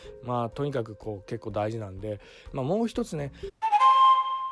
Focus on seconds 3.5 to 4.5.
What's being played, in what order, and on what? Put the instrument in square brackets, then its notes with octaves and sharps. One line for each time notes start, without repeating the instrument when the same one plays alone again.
[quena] A5
G#5
C6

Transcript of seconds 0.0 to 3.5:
まあとにかくこう結構大事なんで、まあ、もう一つね